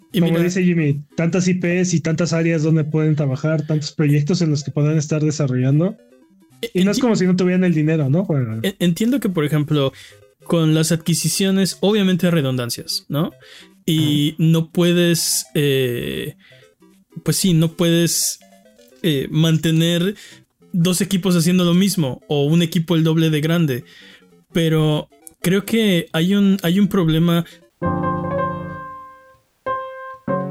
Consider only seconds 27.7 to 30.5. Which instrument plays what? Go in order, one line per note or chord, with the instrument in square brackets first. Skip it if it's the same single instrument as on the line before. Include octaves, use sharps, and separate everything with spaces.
[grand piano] G1 F2 D3 F3 C5
C5
C5
C#5
C5
C5
C#3 F#3 C5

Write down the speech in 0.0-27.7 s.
Y como dice Jimmy, tantas IPs y tantas áreas donde pueden trabajar, tantos proyectos en los que puedan estar desarrollando. Y no es como si no tuvieran el dinero, ¿no? Entiendo que, por ejemplo, con las adquisiciones, obviamente redundancias, ¿no? Y no puedes, eh, pues sí, no puedes eh, mantener dos equipos haciendo lo mismo o un equipo el doble de grande. Pero creo que hay un, hay un problema